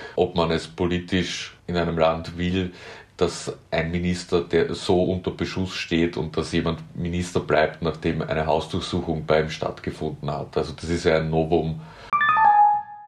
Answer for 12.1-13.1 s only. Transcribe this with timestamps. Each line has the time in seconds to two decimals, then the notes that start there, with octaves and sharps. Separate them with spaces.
12.13 D6
12.21 A6
12.29 D#6
12.37 A5
12.45 G#5